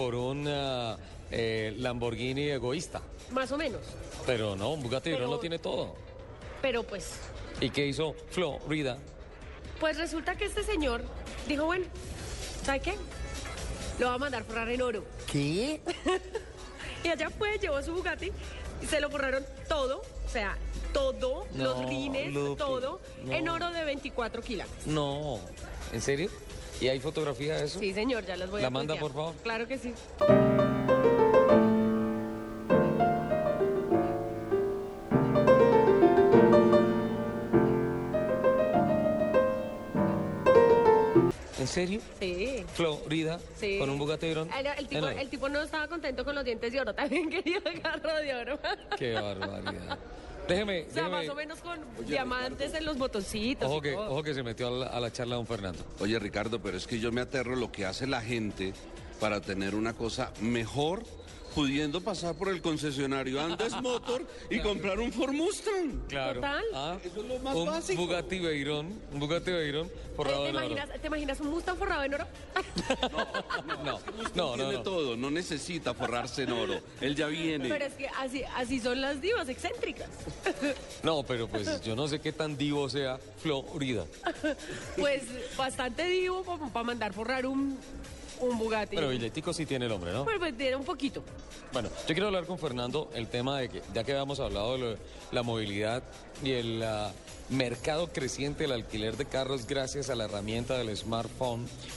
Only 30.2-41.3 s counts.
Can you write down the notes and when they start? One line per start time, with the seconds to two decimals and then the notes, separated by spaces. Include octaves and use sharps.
30.21 D5
30.28 D2 C3 G3 D#5
30.59 D5
30.88 C5
31.04 A#4
31.19 A4
31.34 C5
31.49 A#1 A2 A3 D5
32.70 G1 F2 D#3 A3 C5
33.00 F5
33.30 D#5
33.46 D5
33.60 G4
33.76 G4
33.91 A1 A2 A3 F4
34.51 G4
35.11 D2 C3 D#3 A3
35.35 D5
35.47 C5
35.59 A#4
35.72 A4
35.87 G4
36.02 F4
36.17 G4
36.32 C2 A#2 F3 A3 A#4
36.53 D5
36.73 D5
37.53 D2 C3 F3 A3
38.13 D#5
38.29 C5
38.44 C5
38.58 D#5
38.73 A1 G2 D3 A3 F5
38.89 D#5
39.04 D#5
39.19 D#5
39.34 C5
39.94 A1 G2 D#3
40.46 C5
40.55 A#4
40.70 A#4
40.85 A4
41.15 C3 F3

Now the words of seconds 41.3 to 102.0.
¿En serio? Sí. Florida. Sí. Con un Bugatti Veyron. El, el tipo, en oro. el tipo no estaba contento con los dientes de oro, también quería el carro de oro. Qué barbaridad. Déjeme, o sea, déjeme- más o menos con diamantes en los botoncitos. Ojo que-. Ojo que se metió a la, a la charla don Fernando. Oye, Ricardo, pero es que yo me aterro lo que hace la gente para tener una cosa mejor pudiendo pasar por el concesionario Andes Motor y comprar un Ford Mustang. Claro. Total. Ah, Eso es lo más un básico. Bugatti Veyron, un Bugatti Veyron forrado ¿Te en oro. ¿Te imaginas un Mustang forrado en oro? No, no, no, Tiene no. todo, no necesita forrarse en oro. Él ya viene. Pero es que así, así son las divas excéntricas. No, pero pues yo no sé qué tan divo sea Florida. Pues bastante divo como para mandar forrar un, un Bugatti. Pero billetico sí tiene el hombre, ¿no? Pues, tiene un poquito. Bueno, yo quiero hablar con Fernando el tema de que, ya que habíamos hablado de lo- la movilidad y el ah, mercado creciente del alquiler de carros gracias a la herramienta del smartphone